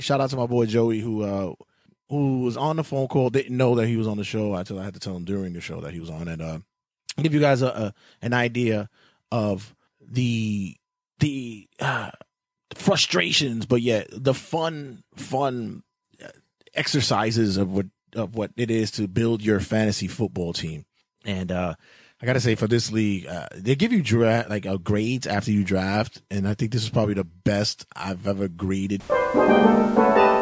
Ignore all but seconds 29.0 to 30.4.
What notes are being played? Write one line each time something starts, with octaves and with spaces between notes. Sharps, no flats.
B4 C5 D5
B3 D4 D#4 F#4 G#4 C5
G#3 A#3 D#4 G4 G#4 G5
G#3 A#3 A4 A#4
A3 C#4 A4 B4 C#5 F#5
G4 A4 B4 D#5 A5 A#5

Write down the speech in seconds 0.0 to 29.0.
Shout out to my boy Joey who uh, who was on the phone call. Didn't know that he was on the show until I had to tell him during the show that he was on, and uh, give you guys a, a an idea of the the uh, frustrations, but yet the fun fun exercises of what of what it is to build your fantasy football team. And uh I gotta say, for this league, uh, they give you like uh, grades after you draft, and I think this is probably the best I've ever graded.